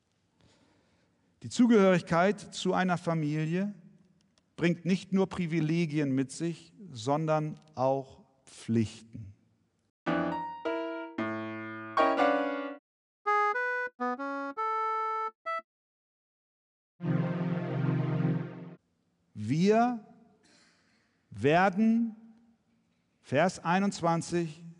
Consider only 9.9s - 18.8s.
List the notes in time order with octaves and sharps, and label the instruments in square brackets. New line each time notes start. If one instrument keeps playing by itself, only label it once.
[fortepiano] F2 E3 B3 D4
A#5
E4 A#4
A2
C#4 E4 A#4 D#5 G5 C#6
C#4 D4 B4 D5 F5 F#5
[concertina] G#4
B4
B3
C#4
A4
E5
[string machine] C3 D#3 F3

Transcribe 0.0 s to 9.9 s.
Die Zugehörigkeit zu einer Familie bringt nicht nur Privilegien mit sich, sondern auch Pflichten.